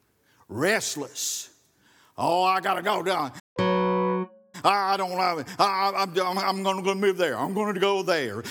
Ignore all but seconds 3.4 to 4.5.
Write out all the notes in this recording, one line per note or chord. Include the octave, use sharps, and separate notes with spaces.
F#3 B4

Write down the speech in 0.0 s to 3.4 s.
restless, Oh, I got to go down.